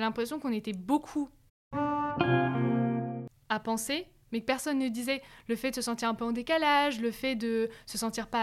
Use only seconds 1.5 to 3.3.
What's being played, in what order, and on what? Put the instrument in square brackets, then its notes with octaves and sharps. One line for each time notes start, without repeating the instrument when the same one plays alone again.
[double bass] D4
[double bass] C3 F3 [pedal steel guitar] F4 G#5
[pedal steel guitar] A#3